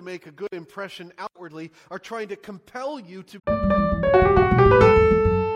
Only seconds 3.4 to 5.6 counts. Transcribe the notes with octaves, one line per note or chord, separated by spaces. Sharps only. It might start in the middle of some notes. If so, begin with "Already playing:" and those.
A3 D5
G3
D5
E3
E3
D3 C#5
F#4
C#3 G4
C#3 F#4
B2
G4
A2
B4
F#2 A4
E2
E2
F#2